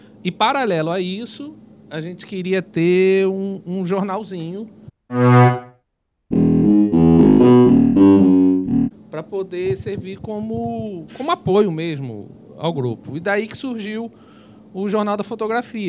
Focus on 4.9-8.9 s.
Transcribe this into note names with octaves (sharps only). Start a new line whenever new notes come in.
B2
E1
G#2
E2
G#1
B2
D#1
G2
F#2
D#1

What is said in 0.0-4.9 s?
E paralelo a isso, a gente queria ter um, um jornalzinho